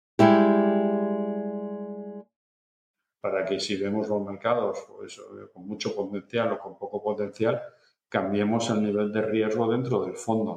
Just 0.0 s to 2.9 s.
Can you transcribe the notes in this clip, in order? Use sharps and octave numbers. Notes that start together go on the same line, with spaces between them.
G3 G#3 E4 G4